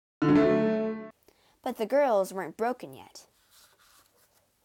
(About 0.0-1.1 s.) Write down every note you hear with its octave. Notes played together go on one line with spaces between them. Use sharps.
D3
F#3
A3